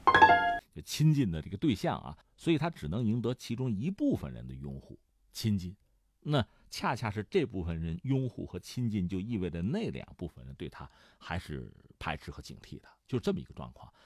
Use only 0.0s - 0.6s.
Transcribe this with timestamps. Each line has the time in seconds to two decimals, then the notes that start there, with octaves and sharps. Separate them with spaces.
0.07 C6
0.15 G#6
0.22 A5
0.29 F5